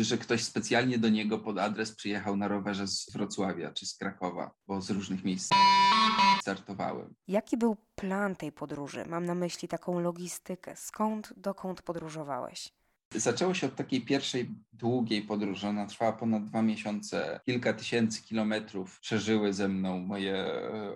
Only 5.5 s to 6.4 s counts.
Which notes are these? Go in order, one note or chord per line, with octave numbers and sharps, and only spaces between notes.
G3
A3
G3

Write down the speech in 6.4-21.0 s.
startowałem. Jaki był plan tej podróży? Mam na myśli taką logistykę. Skąd, dokąd podróżowałeś? Zaczęło się od takiej pierwszej długiej podróży. Ona trwała ponad dwa miesiące. Kilka tysięcy kilometrów przeżyły ze mną moje e,